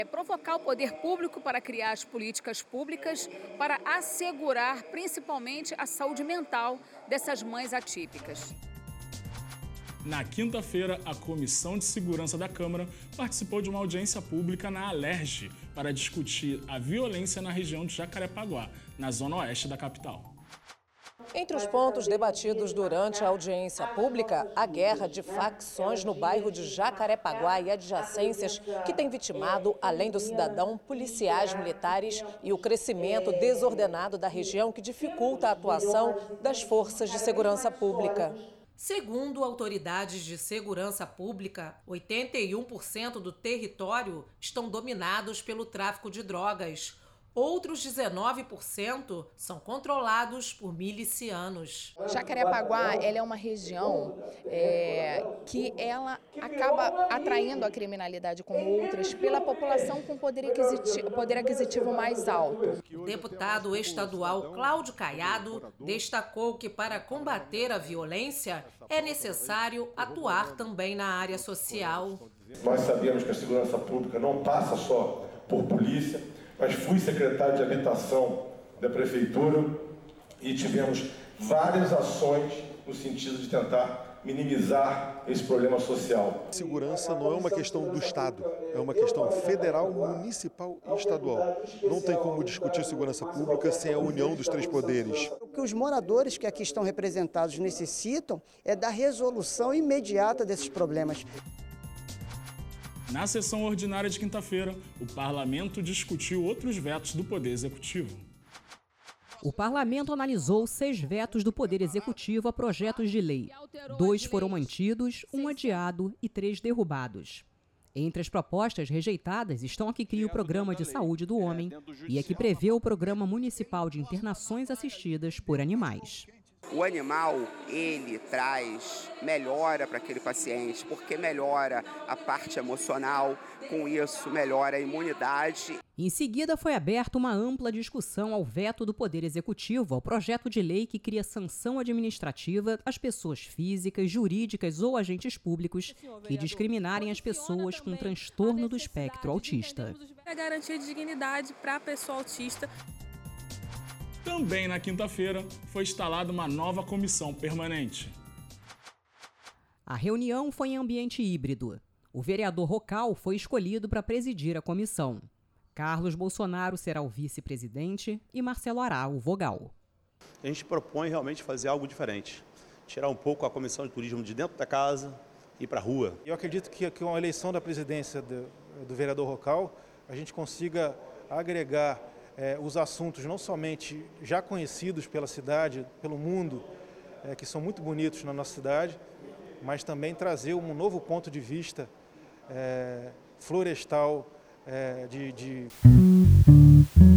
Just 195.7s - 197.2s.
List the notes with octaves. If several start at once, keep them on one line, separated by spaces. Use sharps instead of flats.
A#1 B2
F#3
F#1
D1 D3 D4
E2 F#3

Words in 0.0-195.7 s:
provocar o poder público para criar as políticas públicas para assegurar principalmente a saúde mental dessas mães atípicas. Na quinta-feira, a Comissão de Segurança da Câmara participou de uma audiência pública na Alerj para discutir a violência na região de Jacarepaguá, na zona oeste da capital. Entre os pontos debatidos durante a audiência pública, a guerra de facções no bairro de Jacarepaguá e adjacências, que tem vitimado, além do cidadão, policiais militares e o crescimento desordenado da região que dificulta a atuação das forças de segurança pública. Segundo autoridades de segurança pública, 81% do território estão dominados pelo tráfico de drogas. Outros 19% são controlados por milicianos. Jacarepaguá ela é uma região é, que ela acaba atraindo a criminalidade com outras pela população com poder aquisitivo, poder aquisitivo mais alto. O deputado estadual Cláudio Caiado destacou que para combater a violência é necessário atuar também na área social. Nós sabemos que a segurança pública não passa só por polícia, mas fui secretário de habitação da prefeitura e tivemos várias ações no sentido de tentar minimizar esse problema social. Segurança não é uma questão do Estado, é uma questão federal, municipal e estadual. Não tem como discutir segurança pública sem a união dos três poderes. O que os moradores que aqui estão representados necessitam é da resolução imediata desses problemas. Na sessão ordinária de quinta-feira, o parlamento discutiu outros vetos do Poder Executivo. O parlamento analisou seis vetos do Poder Executivo a projetos de lei. Dois foram mantidos, um adiado e três derrubados. Entre as propostas rejeitadas estão a que cria o Programa de Saúde do Homem e a que prevê o Programa Municipal de Internações Assistidas por Animais. O animal, ele traz melhora para aquele paciente, porque melhora a parte emocional, com isso melhora a imunidade. Em seguida, foi aberta uma ampla discussão ao veto do Poder Executivo ao projeto de lei que cria sanção administrativa às pessoas físicas, jurídicas ou agentes públicos que discriminarem as pessoas com transtorno do espectro autista. A garantia de dignidade para a pessoa autista. Também na quinta-feira foi instalada uma nova comissão permanente. A reunião foi em ambiente híbrido. O vereador Rocal foi escolhido para presidir a comissão. Carlos Bolsonaro será o vice-presidente e Marcelo Ará o vogal. A gente propõe realmente fazer algo diferente. Tirar um pouco a comissão de turismo de dentro da casa e ir para a rua. Eu acredito que com a eleição da presidência do, do vereador Rocal, a gente consiga agregar é, os assuntos não somente já conhecidos pela cidade, pelo mundo, é, que são muito bonitos na nossa cidade, mas também trazer um novo ponto de vista é, florestal, de, de,